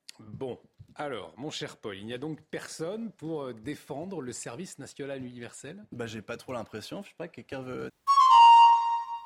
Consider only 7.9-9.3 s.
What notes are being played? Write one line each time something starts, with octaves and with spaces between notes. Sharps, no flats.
C#6
C6
A#5